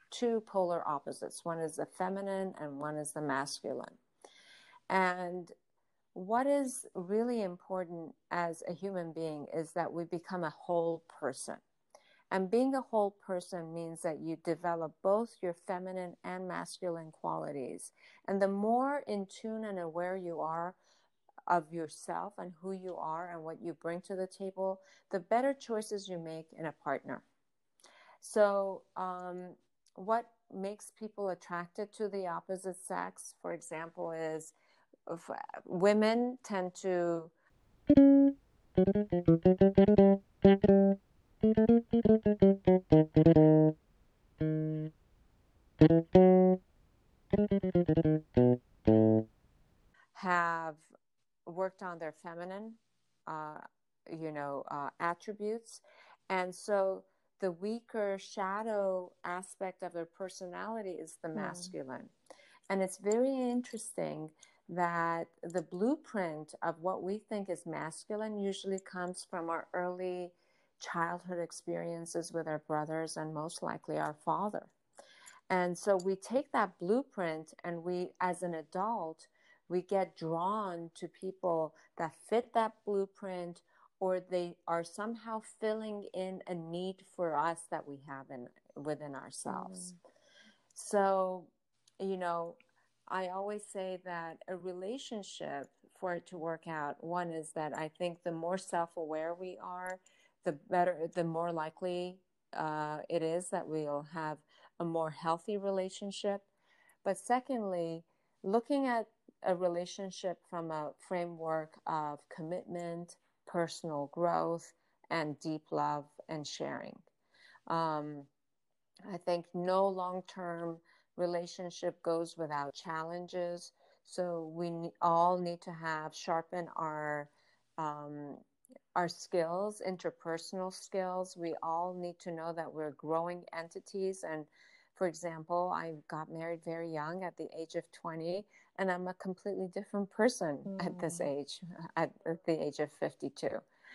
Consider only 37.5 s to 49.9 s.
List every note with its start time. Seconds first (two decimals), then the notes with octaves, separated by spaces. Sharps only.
37.90 D4
37.97 C#4
38.78 F#3
38.87 G3
38.95 G#3
39.12 F3
39.28 E3
39.45 F#3
39.61 G3
39.78 G3
39.88 G#3
39.98 G3
40.45 G3
40.64 G#3
40.68 G3
41.43 A3
41.57 A3
41.69 A#3
41.93 A#3
42.05 G#3
42.09 A3
42.26 G#3
42.42 G3
42.67 F#3
42.92 D#3
43.16 D#3
43.26 E3
43.36 D#3
44.41 D#3
45.81 D#3
45.90 E3
46.15 F#3
47.33 G3
47.38 G#3
47.51 G3
47.63 F#3
47.75 F3
47.89 D#3
47.97 E3
48.05 D#3
48.37 B2
48.87 A2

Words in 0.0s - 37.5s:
two polar opposites. One is the feminine and one is the masculine. And what is really important as a human being is that we become a whole person. And being a whole person means that you develop both your feminine and masculine qualities. And the more in tune and aware you are of yourself and who you are and what you bring to the table, the better choices you make in a partner. So, um, what makes people attracted to the opposite sex, for example, is women tend to